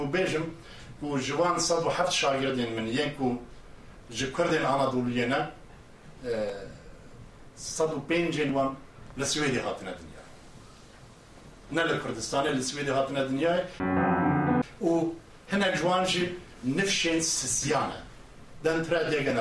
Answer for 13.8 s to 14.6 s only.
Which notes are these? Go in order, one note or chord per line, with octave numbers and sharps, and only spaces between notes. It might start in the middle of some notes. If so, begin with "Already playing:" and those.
Already playing: F#2
F2
D3
B3